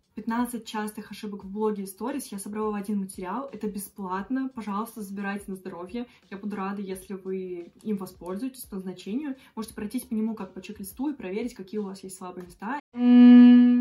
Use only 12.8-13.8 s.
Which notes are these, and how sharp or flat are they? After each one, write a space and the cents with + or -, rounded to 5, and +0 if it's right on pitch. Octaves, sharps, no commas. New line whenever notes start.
B3 -20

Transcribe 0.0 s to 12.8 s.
15 частых ошибок в блоге и сторис я собрала в один материал. Это бесплатно. Пожалуйста, забирайте на здоровье. Я буду рада, если вы им воспользуетесь по назначению. Можете пройтись по нему как по чек-листу и проверить, какие у вас есть слабые места